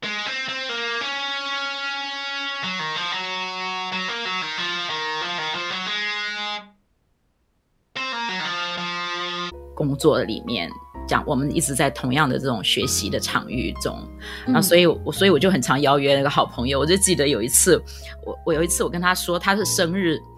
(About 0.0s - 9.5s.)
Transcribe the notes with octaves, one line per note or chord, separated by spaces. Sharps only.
G#3
C4
C4
A#3
C#4
F#3
D#3
F3
F#3
F#3
A#3
F#3
D#3
F3
D#3
F3
D#3
F3
F#3
G#3
C4
A#3
F#3
D#3
F3
F3